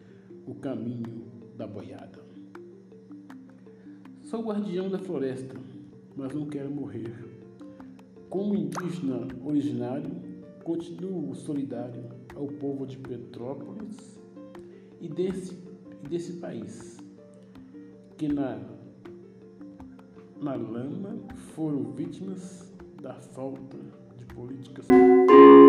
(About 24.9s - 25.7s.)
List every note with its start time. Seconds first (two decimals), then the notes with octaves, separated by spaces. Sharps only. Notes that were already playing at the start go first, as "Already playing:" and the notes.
Already playing: C4 F#4
25.28 C#4 F4 G#4 C6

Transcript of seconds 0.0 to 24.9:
o caminho da boiada. Sou guardião da floresta, mas não quero morrer. Como indígena originário, continuo solidário ao povo de Petrópolis e desse, desse país, que na, na lama foram vítimas da falta de políticas